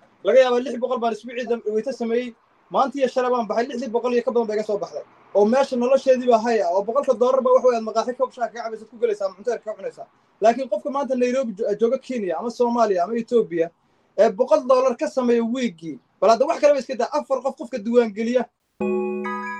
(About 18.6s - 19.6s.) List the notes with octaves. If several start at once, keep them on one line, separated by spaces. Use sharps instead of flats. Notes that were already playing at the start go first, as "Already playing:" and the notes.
G#3 F#4 B4 G#5 D#7
B5 D#6 G#6 B6 C#7
G#6 D7